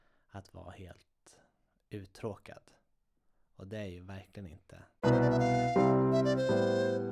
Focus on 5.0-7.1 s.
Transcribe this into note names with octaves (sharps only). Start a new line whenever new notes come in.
C2 B2 B3 B4
C5
D5
E5
F5
C2 C3 G3 C4
E5
D5
C5
A2 G3 B3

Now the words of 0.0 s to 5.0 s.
att vara helt uttråkad. Och det är ju verkligen inte